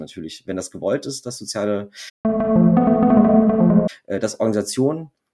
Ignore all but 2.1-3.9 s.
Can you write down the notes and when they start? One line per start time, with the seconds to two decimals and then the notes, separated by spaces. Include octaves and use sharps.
2.25 A3
2.40 A3
2.56 F3
2.77 B3
2.87 A3
3.03 B3
3.10 A3
3.17 G#3
3.25 A3
3.49 A3
3.60 F3
3.70 G#3